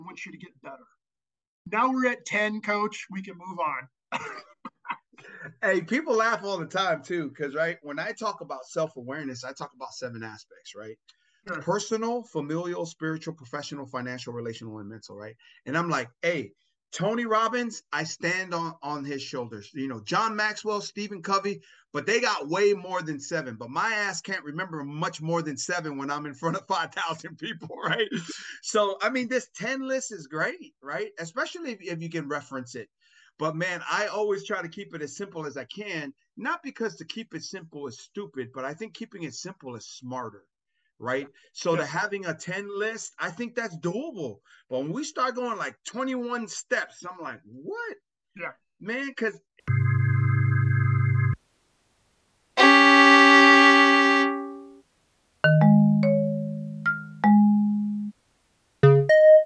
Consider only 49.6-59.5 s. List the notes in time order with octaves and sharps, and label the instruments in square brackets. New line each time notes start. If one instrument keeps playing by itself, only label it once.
[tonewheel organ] G#2 C3
[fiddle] C#4 G4
[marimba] D#3
G#3
C#5
F6
G#3
[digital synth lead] C#3
D#5